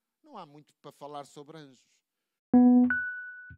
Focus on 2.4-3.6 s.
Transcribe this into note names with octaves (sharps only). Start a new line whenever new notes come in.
B3
F#6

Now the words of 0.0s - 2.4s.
Não há muito para falar sobre anjos.